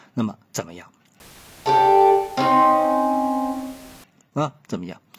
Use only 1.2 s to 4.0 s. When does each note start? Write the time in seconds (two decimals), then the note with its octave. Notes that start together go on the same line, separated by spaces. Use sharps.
1.66 D4 G4 A4
2.37 C4 C#4 D#4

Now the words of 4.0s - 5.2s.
啊，怎么样？